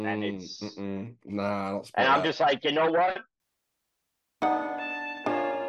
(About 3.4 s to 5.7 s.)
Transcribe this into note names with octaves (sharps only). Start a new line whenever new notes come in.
B3 D4 D#4 F#5
A5
A#3 C#4 D4 F4 C#5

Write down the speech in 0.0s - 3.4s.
and it's Mm-mm. nah. And I'm just like, you know what?